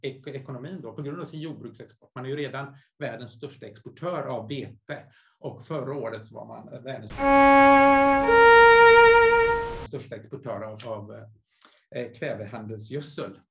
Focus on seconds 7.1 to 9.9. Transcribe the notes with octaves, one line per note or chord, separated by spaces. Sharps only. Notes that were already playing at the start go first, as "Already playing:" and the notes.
C#4
A#4